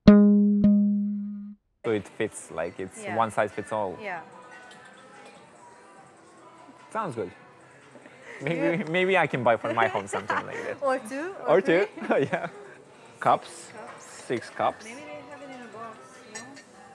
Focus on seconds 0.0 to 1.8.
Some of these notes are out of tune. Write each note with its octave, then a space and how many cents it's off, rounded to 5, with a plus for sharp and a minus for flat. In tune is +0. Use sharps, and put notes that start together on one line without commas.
G#3 -20
G#3 -25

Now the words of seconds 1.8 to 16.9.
so it fits like it's Yeah. one size fits all. yeah. Sounds good. Maybe maybe I can buy for my home something like that. Or two. Or two, yeah. Cups, Cups. six cups. Maybe they have it in a box. You know?